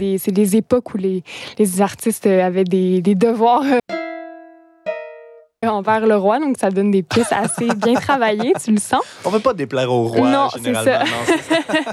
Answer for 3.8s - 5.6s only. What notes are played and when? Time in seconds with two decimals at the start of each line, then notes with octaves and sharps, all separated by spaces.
3.89 E4 E5 F5
4.86 A#4 D#5 E5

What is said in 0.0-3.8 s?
des, des, époques où les, les artistes avaient des, des, devoirs